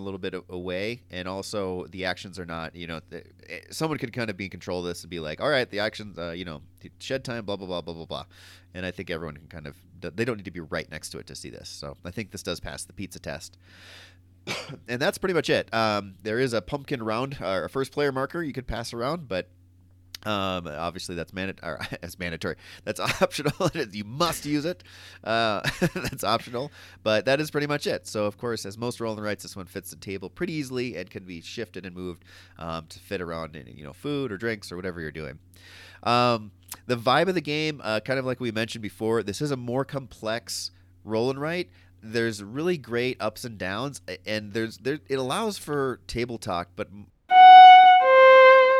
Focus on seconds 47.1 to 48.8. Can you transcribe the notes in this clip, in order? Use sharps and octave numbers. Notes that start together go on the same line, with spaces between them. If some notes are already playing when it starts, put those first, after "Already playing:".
F#5
C5